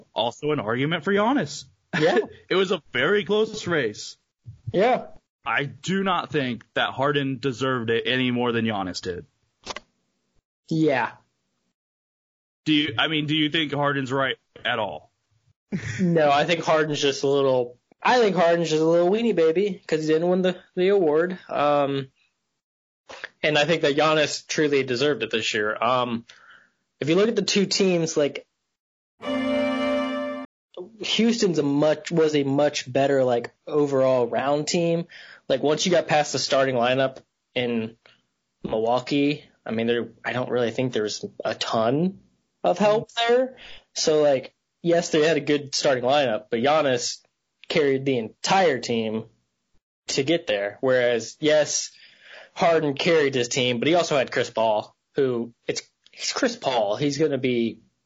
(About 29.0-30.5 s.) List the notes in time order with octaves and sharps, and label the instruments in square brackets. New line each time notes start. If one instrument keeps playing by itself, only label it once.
[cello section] A#3 C4 D5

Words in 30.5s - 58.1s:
Houston's a much was a much better like overall round team. Like once you got past the starting lineup in Milwaukee, I mean there I don't really think there's a ton of help mm-hmm. there. So like yes, they had a good starting lineup, but Giannis carried the entire team to get there. Whereas yes, Harden carried his team, but he also had Chris Paul, who it's it's Chris Paul. He's going to be